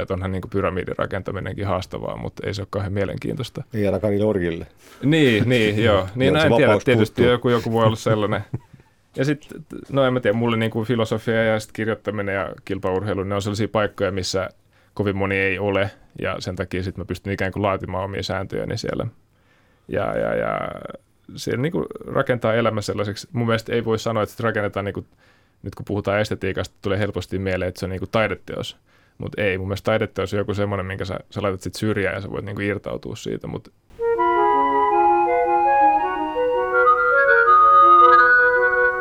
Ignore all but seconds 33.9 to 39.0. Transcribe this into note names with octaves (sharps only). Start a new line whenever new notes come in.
A#4
F4 B5
G#4
C#4
G#4
F4 G#5
F4
B4 F5
F4 G#5
C#5
D#4
F#4 A#5
D#4
B4
F#4
B4 F6
D#6
B4 F6
C#5
G#6
A#4 F#6
F6
F#4 D#6
C#5
F4
B4
G#6
B4 F#6
B4
F#4
B4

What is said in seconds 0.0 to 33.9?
Että onhan niin pyramidin rakentaminenkin haastavaa, mutta ei se ole kauhean mielenkiintoista. Ei ainakaan niille orjille. Niin, niin joo. Niin, no, en tiedä, tietysti joku, joku voi olla sellainen. Ja sitten, no en mä tiedä, mulle niin kuin filosofia ja sitten kirjoittaminen ja kilpaurheilu, ne on sellaisia paikkoja, missä kovin moni ei ole, ja sen takia sitten mä pystyn ikään kuin laatimaan omia sääntöjäni siellä. Ja, ja, ja siellä niin kuin rakentaa elämä sellaiseksi, mun mielestä ei voi sanoa, että rakennetaan, niin kuin, nyt kun puhutaan estetiikasta, tulee helposti mieleen, että se on niin kuin taideteos. Mutta ei, mun mielestä taideteos on joku semmoinen, minkä sä, sä laitat sit syrjään ja sä voit niin kuin irtautua siitä, mutta